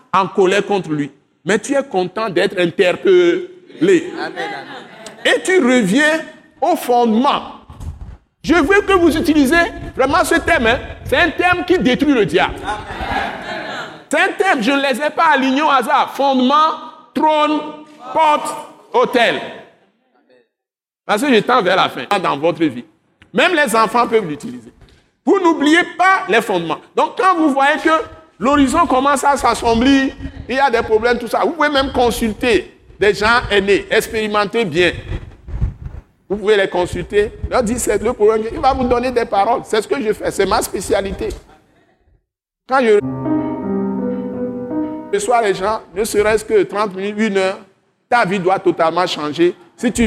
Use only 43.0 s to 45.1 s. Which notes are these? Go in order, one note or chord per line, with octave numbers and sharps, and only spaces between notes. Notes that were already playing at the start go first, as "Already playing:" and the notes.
Already playing: E2 C3
D#4
G3
B3
B3
D#4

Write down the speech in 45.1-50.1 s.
reçois les gens, ne serait-ce que 30 minutes, une heure, ta vie doit totalement changer si tu